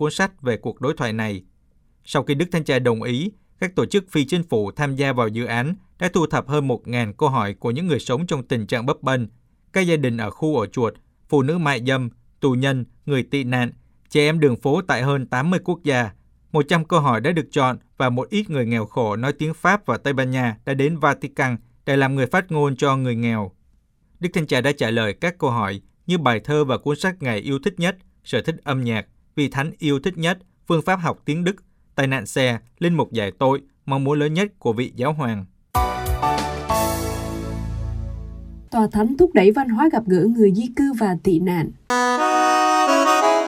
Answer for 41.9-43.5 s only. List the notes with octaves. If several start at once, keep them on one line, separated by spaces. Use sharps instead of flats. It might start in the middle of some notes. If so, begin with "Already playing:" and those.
Already playing: B3
D#4 F#4
C#4 E4
D#4 F#4
E4 G#4